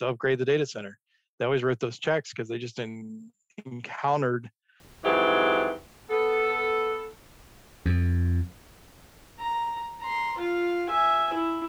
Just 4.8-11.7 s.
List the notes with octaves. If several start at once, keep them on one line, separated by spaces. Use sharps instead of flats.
F2 G#2 E3 F#3 G4
B3 A4
F2
A#5
A#5 C6
F4 F5
E5 G#5
E4